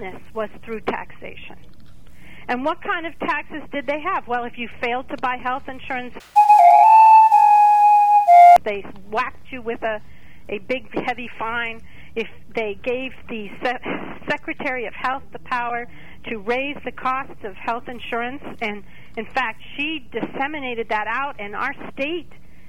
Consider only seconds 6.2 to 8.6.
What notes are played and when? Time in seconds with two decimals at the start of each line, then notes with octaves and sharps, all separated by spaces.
6.36 G#5
6.48 G#5
6.59 F5
6.71 G#5
6.84 A5
7.32 G#5
8.27 F5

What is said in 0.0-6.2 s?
this was through taxation. And what kind of taxes did they have? Well, if you failed to buy health insurance,